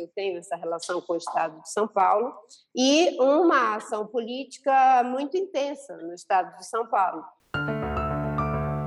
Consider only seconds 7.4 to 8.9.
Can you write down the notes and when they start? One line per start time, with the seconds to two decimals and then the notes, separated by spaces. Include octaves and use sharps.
7.54 D3 F6
7.68 A3
7.82 D2
7.96 D2 E6
8.10 D3
8.24 A3
8.38 D2 D6
8.53 D2
8.67 D3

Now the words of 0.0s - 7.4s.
eu tenho essa relação com o estado de São Paulo, e uma ação política muito intensa no estado de São Paulo.